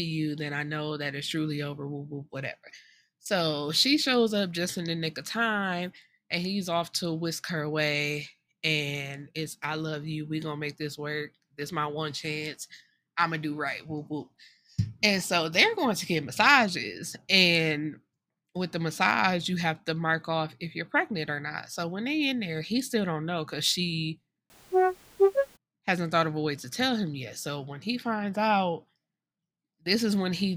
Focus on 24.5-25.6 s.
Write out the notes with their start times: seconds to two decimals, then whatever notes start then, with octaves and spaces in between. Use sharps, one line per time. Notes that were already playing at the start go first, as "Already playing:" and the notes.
24.71 F#4
25.19 G4
25.35 C#5